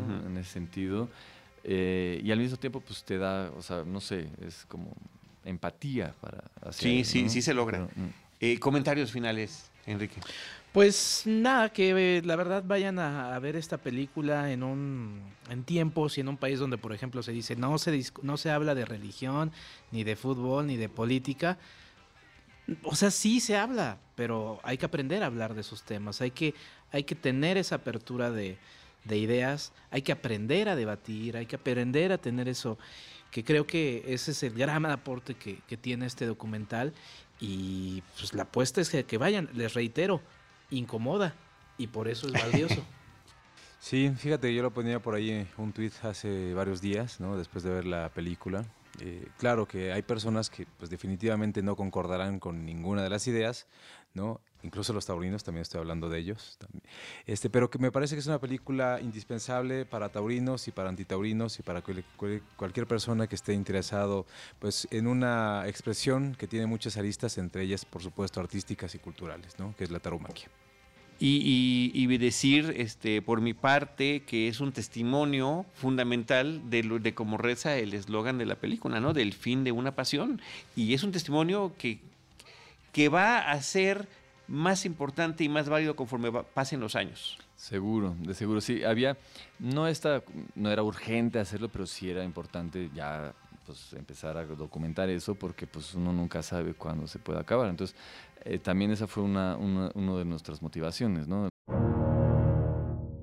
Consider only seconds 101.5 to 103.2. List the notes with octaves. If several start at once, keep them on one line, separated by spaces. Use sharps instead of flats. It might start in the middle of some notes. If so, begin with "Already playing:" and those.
G1 D#2 A#2